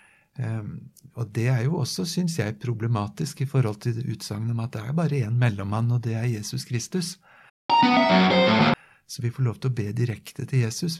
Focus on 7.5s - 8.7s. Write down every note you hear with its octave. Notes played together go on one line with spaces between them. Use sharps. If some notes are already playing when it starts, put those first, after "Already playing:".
A#5
B3
E5
F#2
C5
A2
D#2